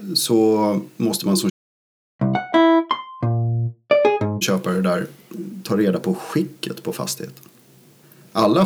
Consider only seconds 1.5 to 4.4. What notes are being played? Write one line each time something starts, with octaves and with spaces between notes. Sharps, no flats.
C2
F#5
E4
C6
A#2
D5
G#4
G#2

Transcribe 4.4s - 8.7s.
köpare där ta reda på skicket på fastigheten. Alla